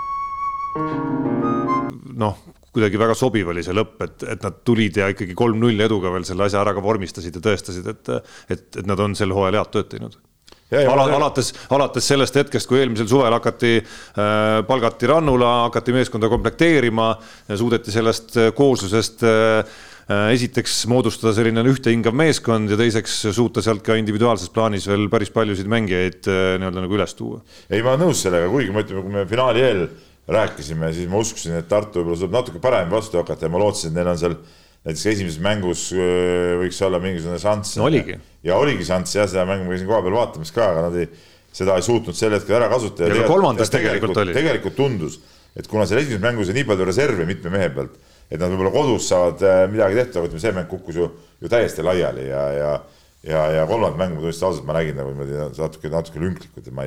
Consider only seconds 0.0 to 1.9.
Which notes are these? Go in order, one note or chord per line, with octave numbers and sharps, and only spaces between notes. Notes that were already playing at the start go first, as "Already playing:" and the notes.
Already playing: C#6
D#3
C#3
C3
A#2
A#2 D#6
C6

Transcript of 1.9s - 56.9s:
noh, kuidagi väga sobiv oli see lõpp, et, et nad tulid ja ikkagi kolm-null eduga veel selle asja ära ka vormistasid ja tõestasid, et, et, et nad on sel hooajal head tööd teinud. Ala, alates, alates sellest hetkest, kui eelmisel suvel hakati äh,, palgati Rannula, hakati meeskonda komplekteerima, suudeti sellest äh, kooslusest äh, äh, esiteks moodustada selline ühtehingav meeskond ja teiseks suuta sealt ka individuaalses plaanis veel päris paljusid mängijaid äh, nii-öelda nagu üles tuua. ei, ma olen nõus sellega, kuigi ma ütleme, kui me finaali eel rääkisime, siis ma uskusin, et Tartu võib-olla saab natuke paremini vastu hakata ja ma lootsin, et neil on seal näiteks esimeses mängus võiks olla mingisugune šanss no,. ja oligi šanss jah, seda mängu ma käisin koha peal vaatamas ka, aga nad ei, seda ei suutnud sel hetkel ära kasutada. ja ka kolmandas tegelikult, tegelikult oli. tegelikult tundus, et kuna seal esimeses mängus on nii palju reserve mitme mehe pealt, et nad võib-olla kodus saavad midagi tehtud, aga ütleme, see mäng kukkus ju, ju täiesti laiali ja, ja ja, ja kolmandat mängu tunnistan ausalt, ma nägin nagu niimoodi natuke, natuke lünklikult ja ma